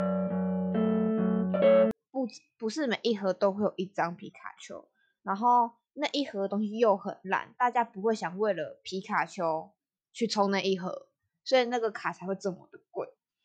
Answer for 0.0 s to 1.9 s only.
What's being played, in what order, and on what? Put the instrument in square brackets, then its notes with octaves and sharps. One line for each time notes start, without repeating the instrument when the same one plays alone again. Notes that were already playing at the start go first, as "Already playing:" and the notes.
Already playing: [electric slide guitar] F#2 D5
F#2
A3
F#2
D5
A3 C#5